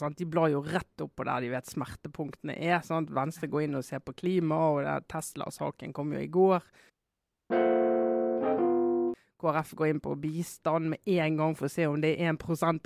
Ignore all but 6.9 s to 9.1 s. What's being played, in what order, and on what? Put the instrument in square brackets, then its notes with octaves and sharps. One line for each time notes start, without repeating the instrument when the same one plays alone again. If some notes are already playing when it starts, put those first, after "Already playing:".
[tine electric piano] A#3 F4 A4 C5 E5 F#5
C4 D4 G#4 A4 D#5 G5
B3 F4